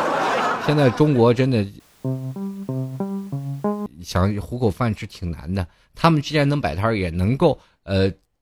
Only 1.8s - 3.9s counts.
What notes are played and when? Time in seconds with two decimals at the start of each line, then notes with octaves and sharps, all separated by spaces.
2.05 C3
2.36 G3
2.69 C3
3.00 G3
3.32 C#3
3.64 G#3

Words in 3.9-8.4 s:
想糊口饭吃挺难的，他们既然能摆摊，也能够呃